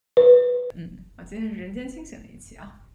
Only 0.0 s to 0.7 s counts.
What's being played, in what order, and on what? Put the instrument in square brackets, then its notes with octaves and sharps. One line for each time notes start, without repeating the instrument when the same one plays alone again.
[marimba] B4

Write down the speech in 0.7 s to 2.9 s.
嗯，啊，今天是人间清醒的一期啊。